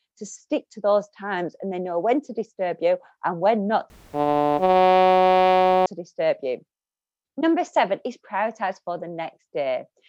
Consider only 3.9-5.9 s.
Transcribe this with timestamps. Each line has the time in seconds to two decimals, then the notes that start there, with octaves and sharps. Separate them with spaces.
4.14 D3
4.60 F#3